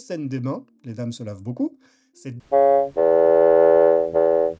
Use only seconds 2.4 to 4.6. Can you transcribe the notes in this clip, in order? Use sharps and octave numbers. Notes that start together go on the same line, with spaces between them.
C#3
E2
E2